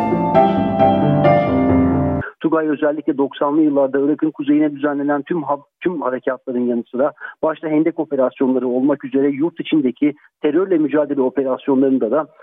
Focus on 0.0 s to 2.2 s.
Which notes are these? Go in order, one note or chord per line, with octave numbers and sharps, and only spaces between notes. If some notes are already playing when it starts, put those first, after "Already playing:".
Already playing: A1 A2 A#3 D5 F5 A5
F3
G3 E5 G5
A1
G2 E5 G5
D3
F3 D5 F5
F1
F2
D3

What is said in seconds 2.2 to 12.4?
Tugay özellikle 90'lı yıllarda Irak'ın kuzeyine düzenlenen tüm tüm harekatların yanı sıra başta Hendek operasyonları olmak üzere yurt içindeki terörle mücadele operasyonlarında da